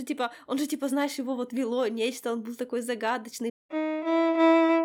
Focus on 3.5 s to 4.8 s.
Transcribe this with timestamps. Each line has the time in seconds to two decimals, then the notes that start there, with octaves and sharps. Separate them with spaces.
3.71 D#4
4.04 E4
4.37 E4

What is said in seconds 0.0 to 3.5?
типа, он же типа, знаешь, его вот вело нечто, он был такой загадочный,